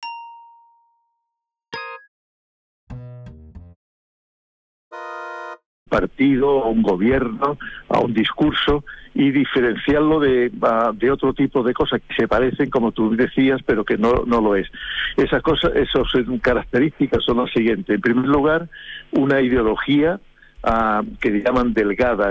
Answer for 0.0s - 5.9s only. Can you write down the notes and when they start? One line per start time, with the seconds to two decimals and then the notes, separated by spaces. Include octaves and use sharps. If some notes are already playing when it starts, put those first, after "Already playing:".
0.03 A#5
1.74 A#4 C5 D#6 G#6
2.90 B2
3.26 D#2
3.55 F2
4.92 F4 A#4 B4 D#5 D#6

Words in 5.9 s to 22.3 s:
partido, a un gobierno, a un discurso y diferenciarlo de, ah, de otro tipo de cosas que se parecen, como tú decías, pero que no, no lo es. Esas cosas, esas características son las siguientes. En primer lugar, una ideología ah, que llaman delgada,